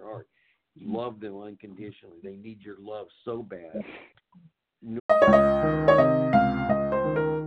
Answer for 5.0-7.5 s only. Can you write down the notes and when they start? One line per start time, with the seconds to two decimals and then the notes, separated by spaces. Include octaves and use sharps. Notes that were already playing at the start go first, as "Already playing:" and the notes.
5.09 D#5
5.22 C#5
5.27 C#2
5.33 D#5
5.62 D#3
5.88 C#5
5.98 C3 D#5
6.33 C#2 F5
6.69 C#2 D#5
6.92 C5
7.04 D#3
7.16 A#4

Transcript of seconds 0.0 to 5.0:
heart. Love them unconditionally. They need your love so bad. No